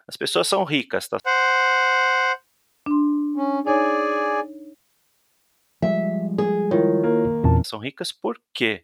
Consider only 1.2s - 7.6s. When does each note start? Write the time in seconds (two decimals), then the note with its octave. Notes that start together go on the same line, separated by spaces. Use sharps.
1.26 C5 F#5
2.86 D4 C6
3.36 C#4
3.67 D#4 G#4 C#5 D5 G#5
5.82 F3 G3 G#3 E5
6.38 G#4
6.71 D#3 E4 F4 C#5
7.04 A#3
7.44 E2 A#2 E3 C4 C#4 A5